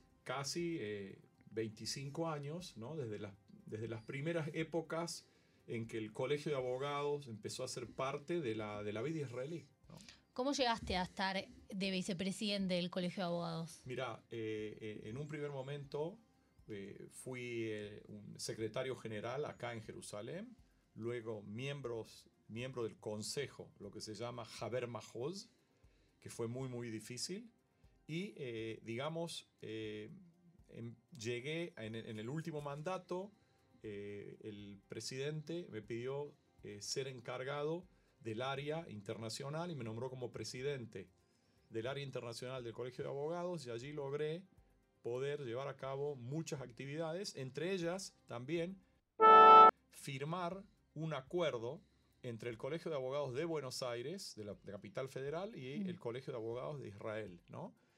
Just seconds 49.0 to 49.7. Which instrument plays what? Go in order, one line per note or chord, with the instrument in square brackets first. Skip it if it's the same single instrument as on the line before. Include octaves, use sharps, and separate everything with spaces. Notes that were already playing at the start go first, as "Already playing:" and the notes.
[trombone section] A2 G3 B3 A4